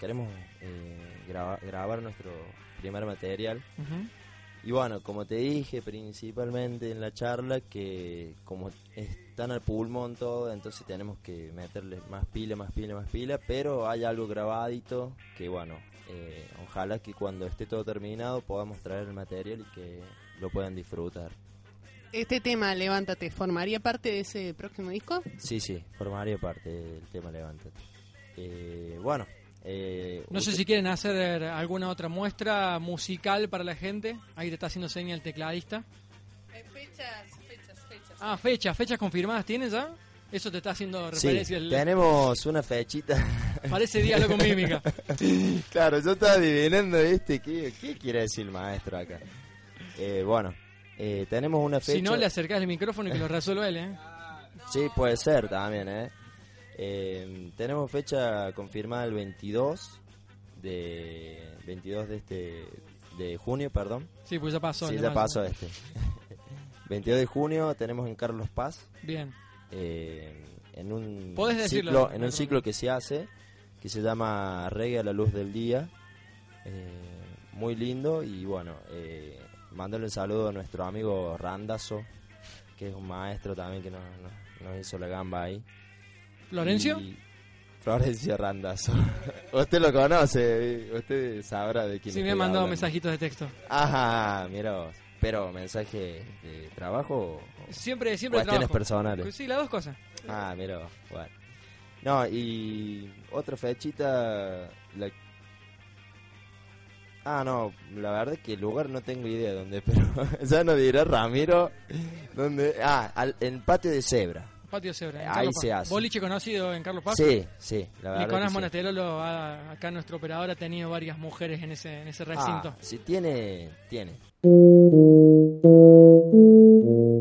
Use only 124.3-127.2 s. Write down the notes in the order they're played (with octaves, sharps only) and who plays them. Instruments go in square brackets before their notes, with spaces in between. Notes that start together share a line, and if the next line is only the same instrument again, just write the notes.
[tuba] F3
D#3
E3
A3
A#2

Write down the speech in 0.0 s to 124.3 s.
queremos eh, graba- grabar nuestro primer material. Y bueno, como te dije principalmente en la charla, que como están al pulmón todo, entonces tenemos que meterle más pila, más pila, más pila, pero hay algo grabadito que bueno, eh, ojalá que cuando esté todo terminado podamos traer el material y que lo puedan disfrutar. Este tema, Levántate, ¿formaría parte de ese próximo disco? Sí, sí, formaría parte del tema Levántate. Eh, bueno, eh, No sé si quieren hacer alguna otra muestra musical para la gente. Ahí te está haciendo seña el tecladista. fechas, fechas, fechas. Ah, fechas, fechas confirmadas tienes ya. Eso te está haciendo Sí, referencia. el- tenemos una fechita. Parece diálogo con mímica. claro, yo estaba adivinando, ¿viste? ¿Qué, qué quiere decir el maestro acá? Eh, bueno, eh, tenemos una fecha. Si no, le acercás el micrófono y que lo resuelva él, ¿eh? Sí, puede ser también, ¿eh? Eh, tenemos fecha confirmada el 22 de 22 de este de junio, perdón. Sí, pues ya pasó. Sí, ya pasó este. 22 de junio tenemos en Carlos Paz Bien. eh, en un Podés decirlo, ciclo, en un ciclo que se hace que se llama Reggae a la luz del día. eh, muy lindo y bueno, eh, mándale un saludo a nuestro amigo Randazo, que es un maestro también que nos, nos- nos hizo la gamba ahí. ¿Florencio? Y- Florencio Randazo. usted lo conoce, usted sabrá de quién Sí, me ha mandado hablando. mensajitos de texto. Ajá, mira vos. Pero mensaje de trabajo. o- Siempre, siempre Cuestiones trabajo. personales. Sí, las dos cosas. Ah, mira vos. Bueno. No, y otra fechita. La... Ah, no, la verdad es que el lugar no tengo idea de dónde, pero ya nos dirá Ramiro dónde. Ah, al, en Patio de Cebra. Patio Cebra. en Ahí se hace. Boliche conocido en Carlos Paz. Sí, sí, la verdad. Nicolás que sí. Monasterolo, ha- acá nuestro operador, ha tenido varias mujeres en ese, en ese recinto. Ah, sí, tiene, tiene,